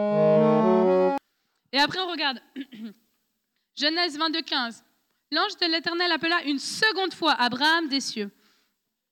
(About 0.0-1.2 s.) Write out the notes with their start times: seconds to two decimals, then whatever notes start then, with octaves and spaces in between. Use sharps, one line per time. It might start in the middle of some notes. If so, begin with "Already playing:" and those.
Already playing: G#3
0.11 D#3
0.36 A3
0.61 F#3
0.84 C#4